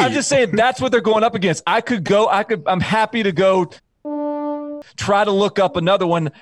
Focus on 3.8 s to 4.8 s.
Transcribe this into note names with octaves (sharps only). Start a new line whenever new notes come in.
D4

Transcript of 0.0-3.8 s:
I'm just saying that's what they're going up against. I could go, I could, I'm happy to go